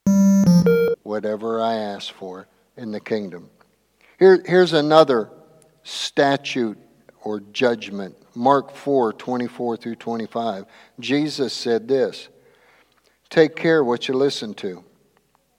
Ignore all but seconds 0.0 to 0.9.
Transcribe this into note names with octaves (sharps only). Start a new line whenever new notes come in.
G3
F3
A#4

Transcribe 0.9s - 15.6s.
whatever I ask for in the kingdom. Here, here's another statute or judgment. Mark 4 24 through 25. Jesus said this Take care what you listen to.